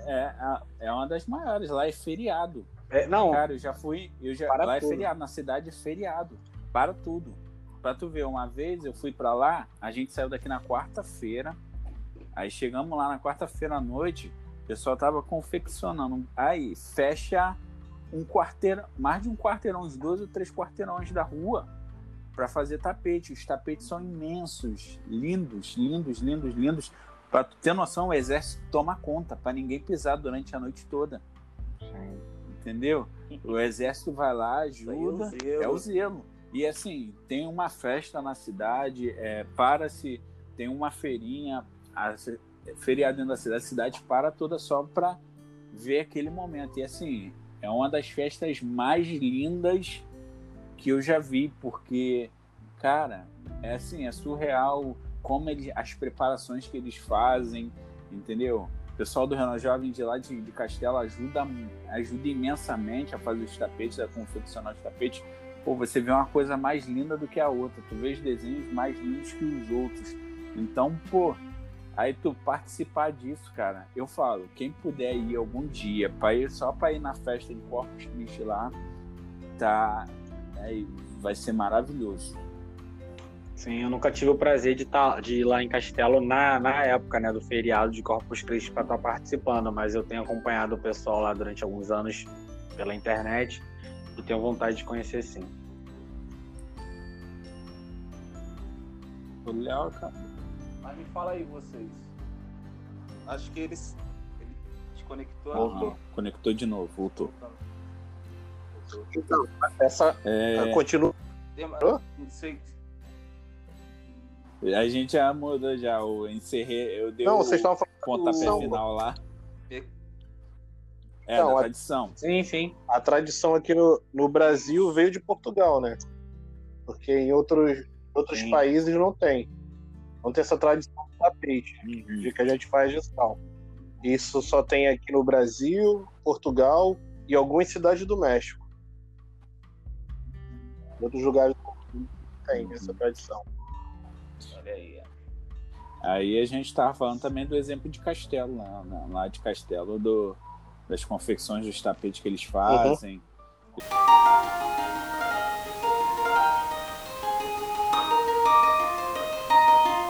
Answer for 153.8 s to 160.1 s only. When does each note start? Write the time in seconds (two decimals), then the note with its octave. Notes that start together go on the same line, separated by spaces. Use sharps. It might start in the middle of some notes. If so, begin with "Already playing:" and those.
Already playing: D#5
153.91 G4 D6
154.08 G4 A#5
154.25 F4 F5
154.43 F4
154.60 G#4
154.78 D#4 F5
154.95 D#4
155.13 D#5
155.21 F5
155.31 G#4 D#5
155.47 D#5
155.66 G#4
155.82 A#4 F5
156.00 F4
156.17 A#4
156.25 F5
156.35 D#5 G5
156.53 D#4
156.71 D#5
156.88 D#5
157.06 C5
157.23 G#4
157.40 G#4
157.58 G#4
157.75 G#4
157.92 D#4 D#6
158.10 A#4
158.28 A#4
158.45 D#5 D6
158.63 D#5
158.80 F4
158.98 C5
159.15 D#5
159.33 C5
159.50 D#5 A#5
159.68 D#5
159.85 F4